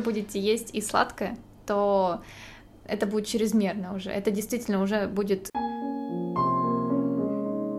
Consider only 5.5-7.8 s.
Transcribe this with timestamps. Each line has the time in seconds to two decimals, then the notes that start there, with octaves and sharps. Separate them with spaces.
5.54 A#3 G#5
5.81 C#4
6.09 F3
6.36 C3 C6
6.63 A#3
6.90 C#4
7.18 G#3
7.45 D#4